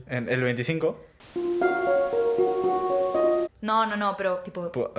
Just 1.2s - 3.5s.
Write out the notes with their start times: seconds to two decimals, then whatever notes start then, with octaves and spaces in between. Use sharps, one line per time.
1.36 F4
1.62 F#4 F5
1.87 C#5
2.13 A#4
2.38 F#4
2.64 F#4
2.90 C#5
3.15 F4 D#5